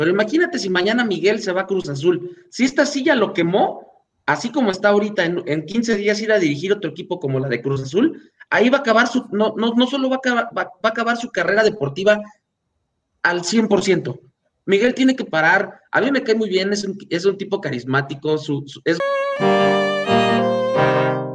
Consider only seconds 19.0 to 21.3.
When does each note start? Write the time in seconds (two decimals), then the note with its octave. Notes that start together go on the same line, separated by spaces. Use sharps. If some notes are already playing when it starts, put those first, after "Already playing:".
Already playing: C#5
19.39 D3 G3 A#3 D5
20.07 A#2 G3 A#3 D#5
20.40 C5
20.75 C3 D#3 G3